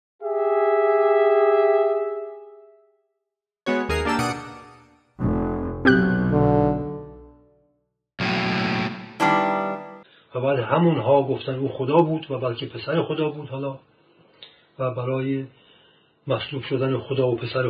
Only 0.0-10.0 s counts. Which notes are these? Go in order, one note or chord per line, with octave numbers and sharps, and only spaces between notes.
G4 G#4 E5
G#3 B3 F#4 C#5
D#2 G#4 A#4 C7
A#3 D4 G4 A5 E6
B2 D4 D#6 F#6 C#7 D7
F1
B1 C4 G4 F#6
D3
B1 A2
D#3 G3 B3 D4 E4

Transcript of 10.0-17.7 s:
و بعد همونها گفتند او خدا بود و بلکه پسر خدا بود. حالا و برای مصلوب شدن خدا و پسر